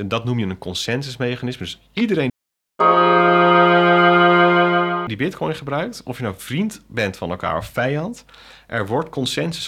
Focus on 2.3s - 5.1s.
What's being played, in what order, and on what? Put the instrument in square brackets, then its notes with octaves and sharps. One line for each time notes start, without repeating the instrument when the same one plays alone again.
[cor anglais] F3 [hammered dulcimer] D#4 G#4 C#6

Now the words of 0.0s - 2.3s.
dat noem je een consensusmechanisme. Dus iedereen